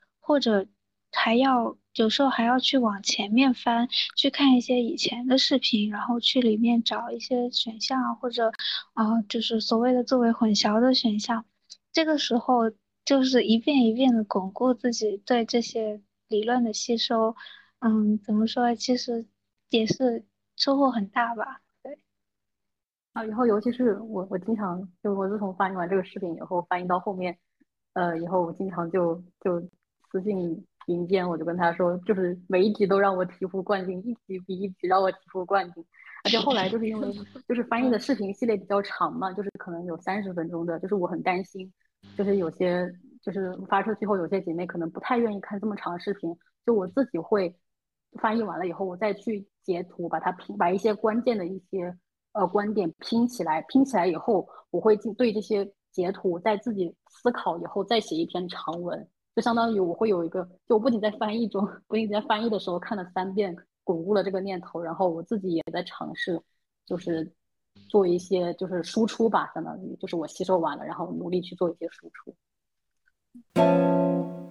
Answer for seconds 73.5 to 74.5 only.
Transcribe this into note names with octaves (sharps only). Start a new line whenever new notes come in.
F3 B3 C#4 E5 G#5 A5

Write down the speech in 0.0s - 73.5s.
或者还要。有时候还要去往前面翻，去看一些以前的视频，然后去里面找一些选项，或者，啊，就是所谓的作为混淆的选项。这个时候就是一遍一遍的巩固自己对这些理论的吸收。嗯，怎么说？其实也是收获很大吧。对。啊，以后尤其是我，我经常就我自从翻译完这个视频以后，翻译到后面，呃，以后我经常就就私信。迎接我就跟他说，就是每一集都让我醍醐灌顶，一集比一集让我醍醐灌顶。而且后来就是因为就是翻译的视频系列比较长嘛，就是可能有三十分钟的，就是我很担心，就是有些就是发出去后，有些姐妹可能不太愿意看这么长的视频，就我自己会翻译完了以后，我再去截图，把它拼，把一些关键的一些呃观点拼起来，拼起来以后，我会对这些截图再自己思考以后，再写一篇长文。就相当于我会有一个，就我不仅在翻译中，不仅在翻译的时候看了三遍，巩固了这个念头，然后我自己也在尝试，就是做一些就是输出吧，相当于就是我吸收完了，然后努力去做一些输出。